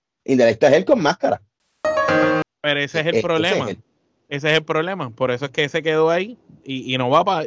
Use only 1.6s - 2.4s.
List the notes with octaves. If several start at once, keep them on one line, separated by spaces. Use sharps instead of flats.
D#5
C#5
D#3 C5
D#3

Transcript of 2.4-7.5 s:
Pero ese es Eh, el ese problema. es. Ese es el problema. Por eso es que se quedó ahí y, y no va para.